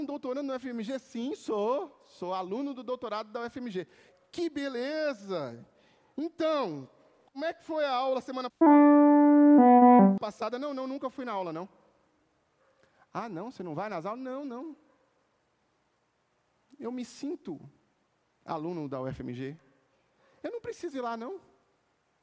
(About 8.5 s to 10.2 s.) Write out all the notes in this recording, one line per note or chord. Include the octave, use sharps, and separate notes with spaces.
E4
D4
B3
B3
G3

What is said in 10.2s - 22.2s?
passada? Não, não, nunca fui na aula, não. Ah, não, você não vai nas aulas? Não, não. Eu me sinto aluno da UFMG. Eu não preciso ir lá, não.